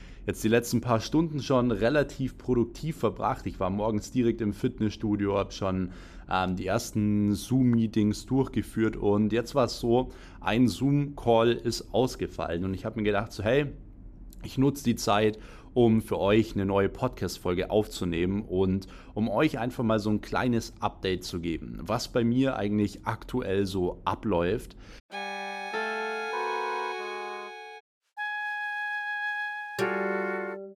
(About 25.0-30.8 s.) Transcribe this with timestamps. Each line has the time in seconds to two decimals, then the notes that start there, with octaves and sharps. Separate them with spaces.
25.11 G3 F#5 G#5
25.73 A3 A4 F5
26.32 A#3 F#4 B4 C5
26.99 G#3
28.17 G#5
29.79 G3 F4 F#4 A4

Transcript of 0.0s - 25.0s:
jetzt die letzten paar Stunden schon relativ produktiv verbracht. Ich war morgens direkt im Fitnessstudio, habe schon ähm, die ersten Zoom-Meetings durchgeführt und jetzt war es so, ein Zoom-Call ist ausgefallen und ich habe mir gedacht, so hey, ich nutze die Zeit, um für euch eine neue Podcast-Folge aufzunehmen und um euch einfach mal so ein kleines Update zu geben, was bei mir eigentlich aktuell so abläuft,